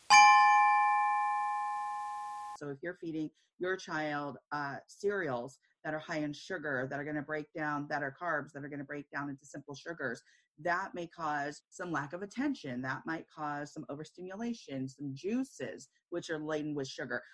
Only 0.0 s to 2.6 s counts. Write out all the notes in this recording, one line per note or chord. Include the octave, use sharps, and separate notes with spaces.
G#5 C6 A6 D7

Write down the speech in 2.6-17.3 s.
So if you're feeding your child uh, cereals that are high in sugar, that are going to break down, that are carbs, that are going to break down into simple sugars, that may cause some lack of attention. That might cause some overstimulation, some juices, which are laden with sugar.